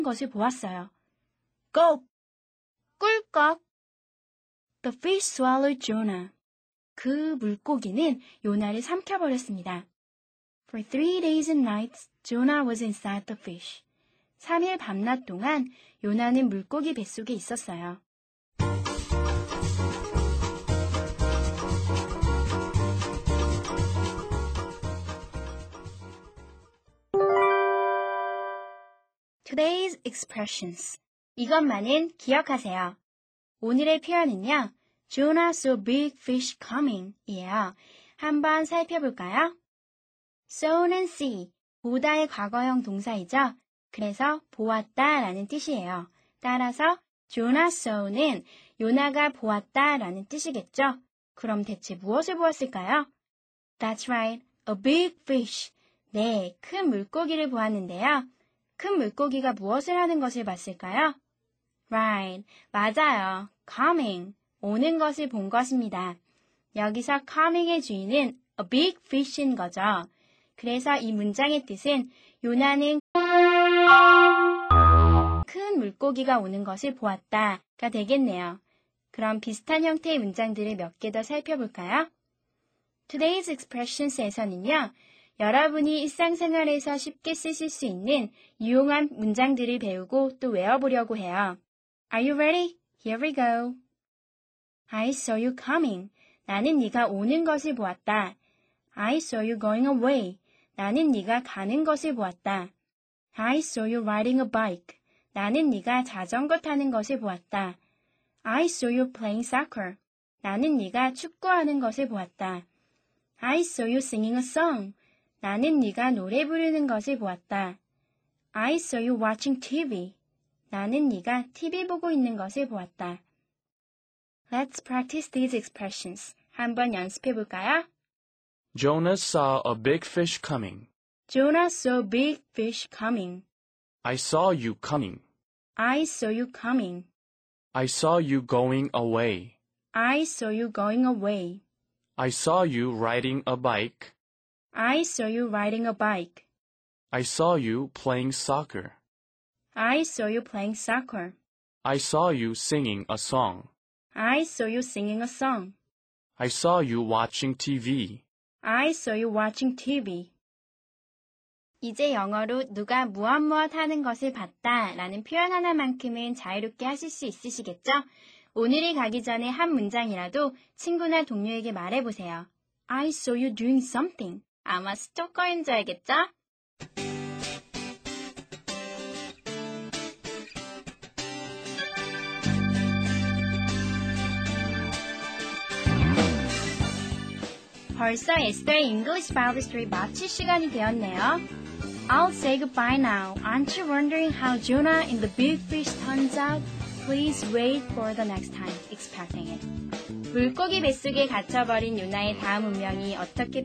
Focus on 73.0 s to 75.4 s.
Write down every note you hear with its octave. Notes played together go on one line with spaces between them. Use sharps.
F4
G5 C#6 F6
E2 D#6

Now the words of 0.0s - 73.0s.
것을 보았어요. Go! 꿀꺽! The fish swallowed Jonah. 그 물고기는 요나를 삼켜버렸습니다. For three days and nights, Jonah was inside the fish. 3일 밤낮 동안 요나는 물고기 뱃속에 있었어요. Today's expressions. 이것만은 기억하세요. 오늘의 표현은요. Jonah saw big fish coming 이에요. 한번 살펴볼까요? Saw는 see, 보다의 과거형 동사이죠. 그래서 보았다 라는 뜻이에요. 따라서 Jonah saw는 요나가 보았다 라는 뜻이겠죠. 그럼 대체 무엇을 보았을까요? That's right, a big fish. 네, 큰 물고기를 보았는데요. 큰 물고기가 무엇을 하는 것을 봤을까요? Right, 맞아요. coming, 오는 것을 본 것입니다. 여기서 coming의 주인은 a big fish인 거죠. 그래서 이 문장의 뜻은 요나는